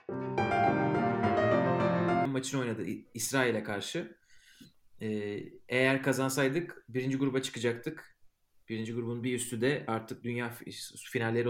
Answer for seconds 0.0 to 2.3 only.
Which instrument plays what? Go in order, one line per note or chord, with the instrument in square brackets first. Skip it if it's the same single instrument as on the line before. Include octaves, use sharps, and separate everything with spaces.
[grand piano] C3 G3
A2 G3 G5
F5
C3 D#3 G3 G5
A#2 G3 F5
A2 F5
G3
D#5
C3 F3 D5
C5
A2 F3 D5
C3 F5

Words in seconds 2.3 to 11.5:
maçını oynadı İsrail'e karşı. E, eğer kazansaydık birinci gruba çıkacaktık. Birinci grubun bir üstü de artık dünya finalleri